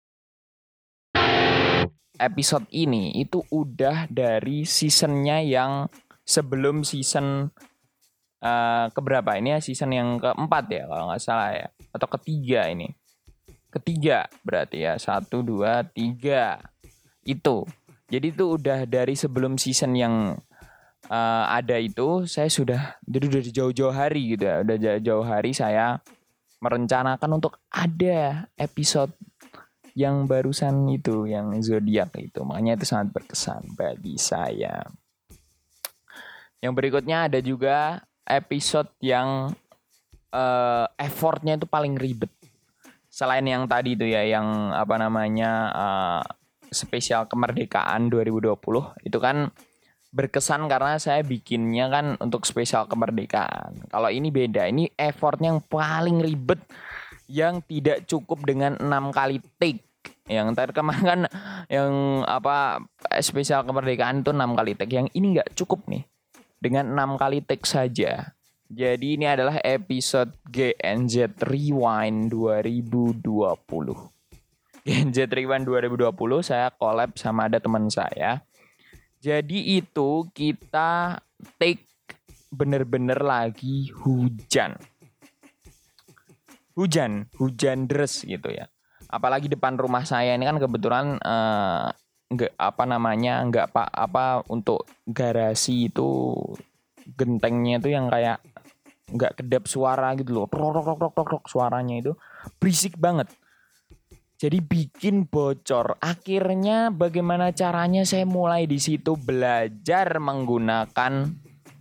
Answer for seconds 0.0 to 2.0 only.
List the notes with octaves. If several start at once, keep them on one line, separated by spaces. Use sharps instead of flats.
C2 F2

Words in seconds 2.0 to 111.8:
episode ini itu udah dari seasonnya yang sebelum season uh, keberapa? Ini ya season yang keempat ya kalau nggak salah ya. Atau ketiga ini. Ketiga berarti ya. Satu dua tiga. Itu. Jadi itu udah dari sebelum season yang uh, ada itu saya sudah jadi udah jauh-jauh hari gitu ya. Udah jauh-jauh hari saya merencanakan untuk ada episode yang barusan itu yang zodiak itu. Makanya itu sangat berkesan bagi saya. Yang berikutnya ada juga episode yang uh, effortnya itu paling ribet. Selain yang tadi itu ya yang apa namanya uh, spesial kemerdekaan 2020 itu kan berkesan karena saya bikinnya kan untuk spesial kemerdekaan. Kalau ini beda, ini effortnya yang paling ribet yang tidak cukup dengan enam kali take. Yang tadi kemarin kan yang apa spesial kemerdekaan itu enam kali take. Yang ini nggak cukup nih dengan enam kali take saja. Jadi ini adalah episode GNZ Rewind 2020. GNZ Rewind 2020 saya collab sama ada teman saya. Jadi itu kita take bener-bener lagi hujan. Hujan, hujan deras gitu ya. Apalagi depan rumah saya ini kan kebetulan uh, apa namanya nggak pak apa untuk garasi itu gentengnya itu yang kayak nggak kedap suara gitu loh rok rok rok rok rok suaranya itu berisik banget jadi bikin bocor. Akhirnya bagaimana caranya saya mulai di situ belajar menggunakan